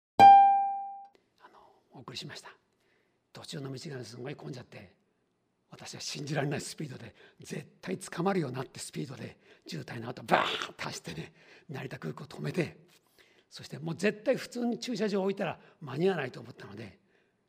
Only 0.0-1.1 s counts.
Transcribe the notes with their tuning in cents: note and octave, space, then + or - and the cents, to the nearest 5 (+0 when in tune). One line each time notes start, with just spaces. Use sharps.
G5 +20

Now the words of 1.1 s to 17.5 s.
あのお送りしました。途中の道がすごい混んじゃって私は信じられないスピードで絶対捕まるよなってスピードで渋滞の後バーッと走ってね成田空港止めてそしてもう絶対普通に駐車場置いたら間に合わないと思ったので